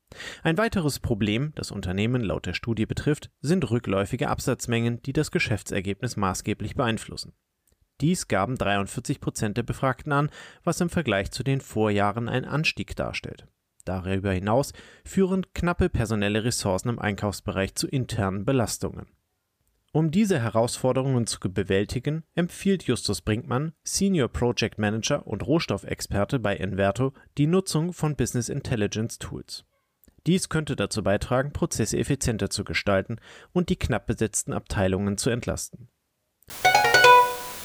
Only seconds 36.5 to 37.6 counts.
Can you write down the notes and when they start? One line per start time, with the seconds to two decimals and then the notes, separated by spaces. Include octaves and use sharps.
36.65 F#5
36.75 G#5
36.84 A#4
36.94 F#5
37.04 B4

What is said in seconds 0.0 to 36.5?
Ein weiteres Problem, das Unternehmen laut der Studie betrifft, sind rückläufige Absatzmengen, die das Geschäftsergebnis maßgeblich beeinflussen. Dies gaben 43 Prozent der Befragten an, was im Vergleich zu den Vorjahren ein Anstieg darstellt. Darüber hinaus führen knappe personelle Ressourcen im Einkaufsbereich zu internen Belastungen. Um diese Herausforderungen zu bewältigen, empfiehlt Justus Brinkmann, Senior Project Manager und Rohstoffexperte bei Enverto, die Nutzung von Business Intelligence Tools. Dies könnte dazu beitragen, Prozesse effizienter zu gestalten und die knapp besetzten Abteilungen zu entlasten.